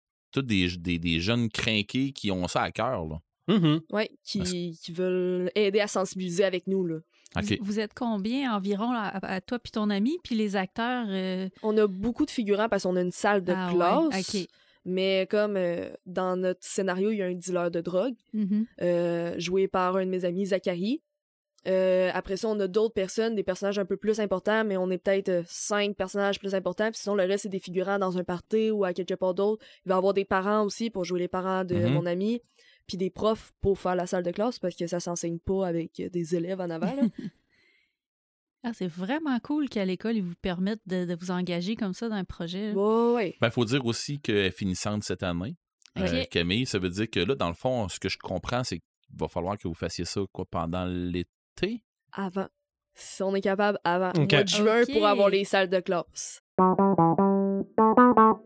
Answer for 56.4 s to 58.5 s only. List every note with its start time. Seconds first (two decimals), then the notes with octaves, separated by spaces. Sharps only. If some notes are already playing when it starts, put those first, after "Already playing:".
56.59 F#3
56.79 G3
56.98 E3
57.18 G3
57.78 A3
57.97 B3
58.17 A3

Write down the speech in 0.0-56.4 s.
tout des, des, des jeunes crinqués qui ont ça à cœur, là. Mhm. Ouais, qui, qui veulent aider à sensibiliser avec nous là. Vous, êtes combien environ là, à, à toi puis ton ami, puis les acteurs? euh, On a beaucoup de figurants parce qu'on a une salle de ah classe. ouais. Mais comme euh, dans notre scénario, il y a un dealer de drogue, Mhm. euh, joué par un de mes amis, Zachary. Euh, après ça, on a d'autres personnes, des personnages un peu plus importants, mais on est peut-être cinq personnages plus importants. Puis sinon, le reste, c'est des figurants dans un party ou à quelque part d'autre. Il va y avoir des parents aussi pour jouer les parents de Mhm. mon ami. Puis des profs pour faire la salle de classe parce que ça s'enseigne pas avec des élèves en avant. là. Ah, c'est vraiment cool qu'à l'école, ils vous permettent de, de vous engager comme ça dans un projet. là. ouais, ouais. Ben, faut dire aussi qu'elle est finissante cette année. Euh. Camille, ça veut dire que là, dans le fond, ce que je comprends, c'est qu'il va falloir que vous fassiez ça quoi, pendant l'été? Avant. Si on est capable, avant. Ok. Mois de juin pour avoir les salles de classe.